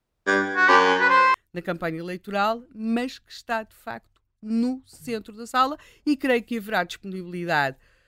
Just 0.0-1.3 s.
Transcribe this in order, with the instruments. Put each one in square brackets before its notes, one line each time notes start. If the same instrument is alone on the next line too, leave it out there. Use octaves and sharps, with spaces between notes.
[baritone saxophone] G2
[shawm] F#4
[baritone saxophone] F#2 [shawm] G4
[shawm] B4
C5